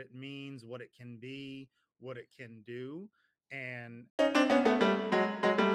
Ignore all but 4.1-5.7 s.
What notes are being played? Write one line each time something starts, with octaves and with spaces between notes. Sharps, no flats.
C#4 D#4
C4 D4
B3 C#4
A3 B3
G3 A3
F#3 G#3
F#3 G#3
G3 A3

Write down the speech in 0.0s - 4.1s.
it means what it can be what it can do and